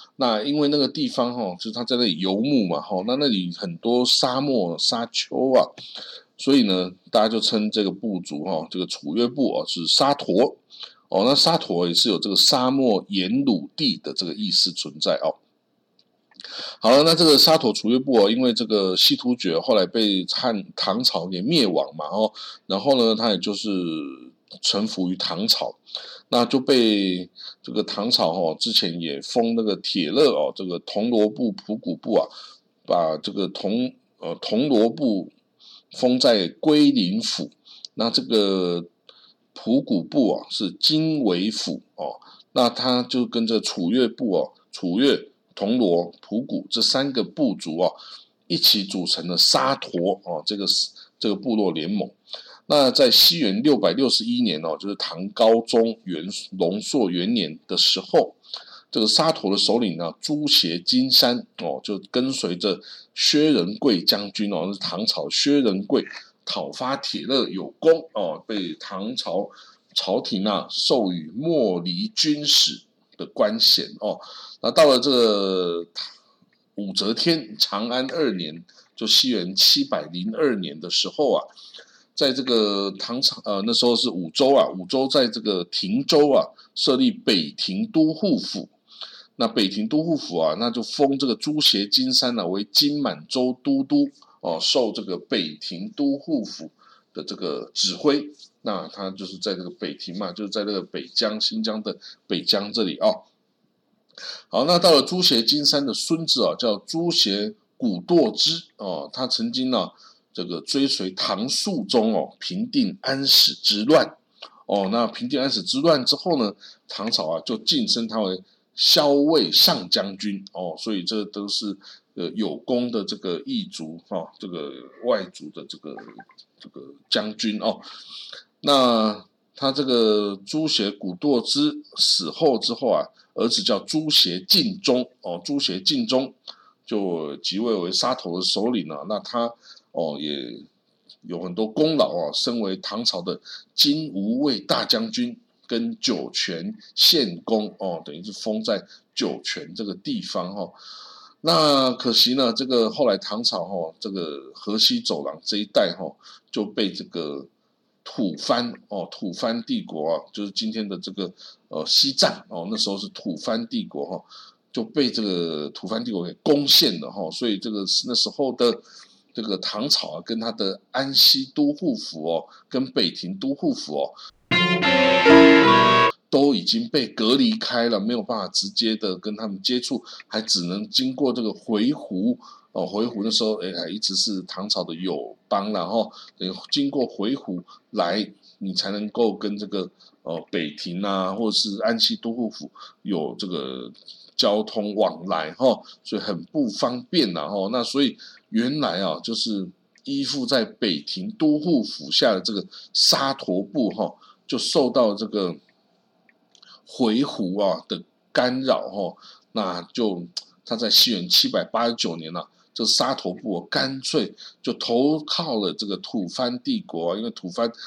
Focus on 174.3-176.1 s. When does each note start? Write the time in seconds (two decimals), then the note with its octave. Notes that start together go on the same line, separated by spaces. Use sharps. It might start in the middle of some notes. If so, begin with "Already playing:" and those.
174.52 D3 F3 F#3 F4
174.82 F#2 C4 F4 A4 C#5
175.25 C#4 E4 A#4
175.63 B2 G3 B4 C#5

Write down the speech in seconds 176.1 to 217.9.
都已经被隔离开了，没有办法直接的跟他们接触，还只能经过这个回鹘哦，回鹘的时候，哎，还一直是唐朝的友邦，然后你经过回鹘来，你才能够跟这个哦北庭啊，或者是安西都护府有这个交通往来哈，所以很不方便然后那所以原来啊，就是。依附在北庭都护府下的这个沙陀部哈，就受到这个回鹘啊的干扰哈，那就他在西元七百八十九年呢，这沙陀部干脆就投靠了这个吐蕃帝国，因为吐蕃